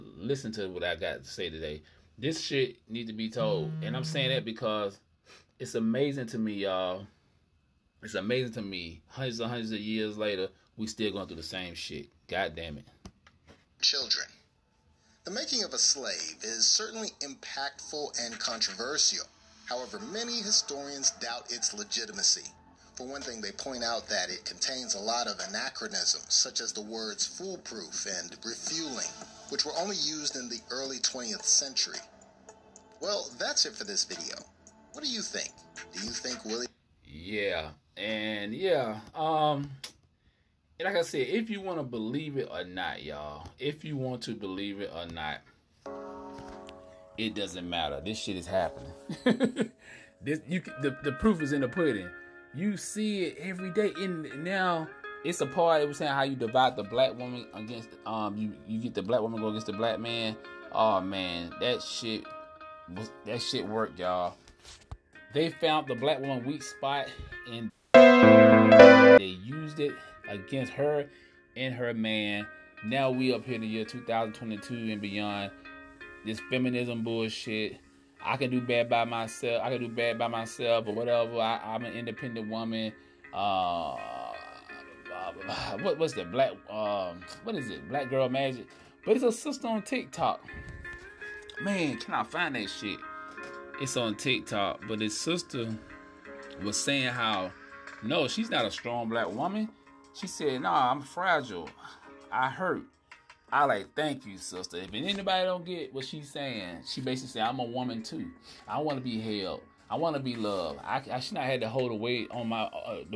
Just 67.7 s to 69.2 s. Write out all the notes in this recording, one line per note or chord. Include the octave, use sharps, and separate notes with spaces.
B3 C5 E5
A2
A2
E5
C4 B4 D5